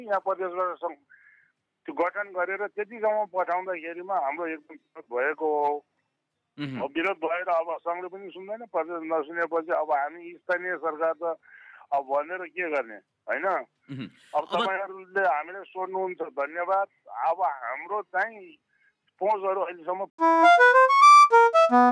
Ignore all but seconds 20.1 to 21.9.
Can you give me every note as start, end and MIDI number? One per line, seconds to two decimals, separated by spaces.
20.20 20.43 64
20.43 20.55 77
20.59 20.71 71
20.73 20.85 72
20.89 21.00 85
21.02 21.23 86
21.32 21.46 70
21.54 21.65 76
21.72 21.89 59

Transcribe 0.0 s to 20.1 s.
यहाँ प्रदेशबाट त्यो गठन गरेर त्यति गाउँमा पठाउँदाखेरिमा हाम्रो एकदम विरोध भएको हो विरोध भएर अब सङ्घले पनि सुन्दैन प्रदेश नसुनेपछि अब हामी स्थानीय सरकार त अब भनेर के गर्ने होइन। अब तपाईँहरूले हामीलाई सोध्नुहुन्छ धन्यवाद अब हाम्रो चाहिँ पहुँचहरू अहिलेसम्म